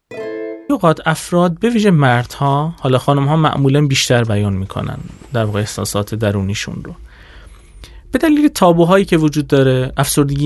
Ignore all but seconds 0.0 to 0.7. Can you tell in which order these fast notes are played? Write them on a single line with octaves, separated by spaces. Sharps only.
B4 E5 A4 C5 E4